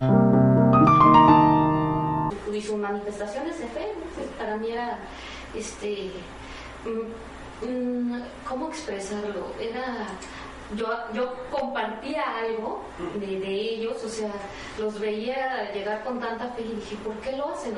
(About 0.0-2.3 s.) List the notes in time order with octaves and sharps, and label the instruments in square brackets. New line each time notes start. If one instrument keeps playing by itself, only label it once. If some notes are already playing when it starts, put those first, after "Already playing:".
Already playing: [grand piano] C3
G3 A#3
C3
G3 A#3
D#6
D#3
D6
A#3 D#4 C6
A#5
D#3 A5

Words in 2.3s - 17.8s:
su- y sus manifestaciones de fe. Pues para mí era, este, mm, mm, ¿cómo expresarlo? Era, yo, yo compartía algo de, de ellos, o sea, los veía llegar con tanta fe y dije, ¿por qué lo hacen?